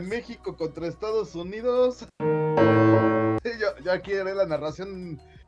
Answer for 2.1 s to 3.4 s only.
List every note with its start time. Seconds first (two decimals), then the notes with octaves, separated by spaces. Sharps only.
2.20 D#3
2.57 A2
2.93 A2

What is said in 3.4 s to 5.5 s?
yo, yo aquí haré la narración